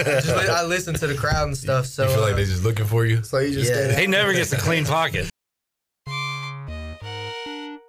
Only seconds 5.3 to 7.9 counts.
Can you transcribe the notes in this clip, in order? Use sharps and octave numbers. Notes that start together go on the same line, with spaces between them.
C#3 C6 D6
D#2 D#5
G#2 A#4 F#5
D4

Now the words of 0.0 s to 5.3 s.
I, just, I listen to the crowd and stuff. So you feel like uh, they just looking for you? So you just Yeah. stay He never gets a clean pocket.